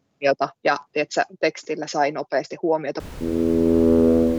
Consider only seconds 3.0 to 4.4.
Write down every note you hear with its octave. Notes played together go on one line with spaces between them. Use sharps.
E2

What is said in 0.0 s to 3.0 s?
huomiota ja tiedätkö, tekstillä sai nopeasti huomiota.